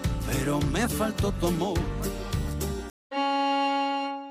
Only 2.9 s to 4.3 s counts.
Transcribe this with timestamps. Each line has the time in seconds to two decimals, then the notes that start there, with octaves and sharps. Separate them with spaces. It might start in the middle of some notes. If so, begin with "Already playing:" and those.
3.13 C#4 F6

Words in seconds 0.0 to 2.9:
pero me faltó tu amor.